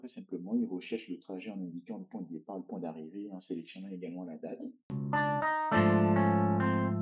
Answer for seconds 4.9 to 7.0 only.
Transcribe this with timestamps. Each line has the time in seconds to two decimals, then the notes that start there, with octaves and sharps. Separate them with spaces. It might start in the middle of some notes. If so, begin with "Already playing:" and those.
Already playing: C#2 B2 F#3
5.13 D4
5.42 D#4
5.72 G#2 F3 A3 D4
6.16 C#4
6.60 C4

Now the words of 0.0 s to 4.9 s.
Très simplement, il recherche le trajet en indiquant le point de départ, le point d'arrivée, en sélectionnant également la date.